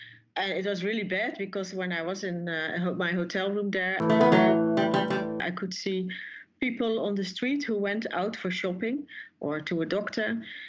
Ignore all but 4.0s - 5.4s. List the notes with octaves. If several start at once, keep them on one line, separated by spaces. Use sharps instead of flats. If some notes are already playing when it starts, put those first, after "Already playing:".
Already playing: A2 E3
A3
B3
F#3 A3
G3
G3
G3